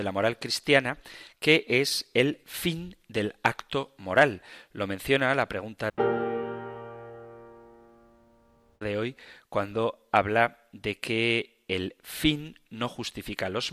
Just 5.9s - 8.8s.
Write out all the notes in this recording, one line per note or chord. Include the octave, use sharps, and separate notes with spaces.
A#2 G4 A#4 G5 F6